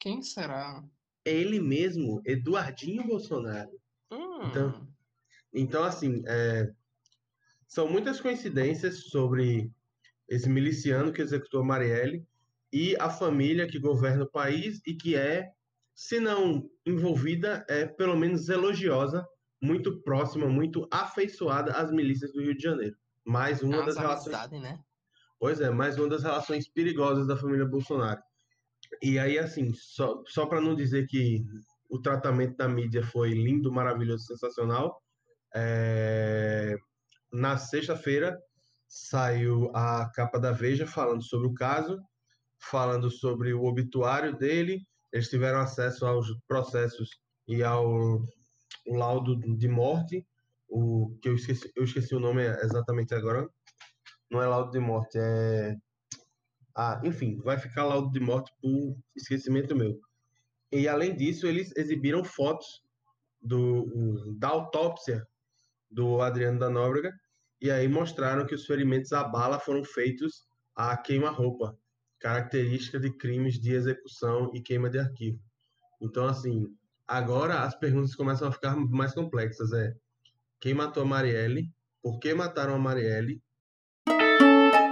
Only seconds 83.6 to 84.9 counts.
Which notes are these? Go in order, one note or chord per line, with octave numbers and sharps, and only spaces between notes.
D#4 E5
A4
C#4
D#5 G#5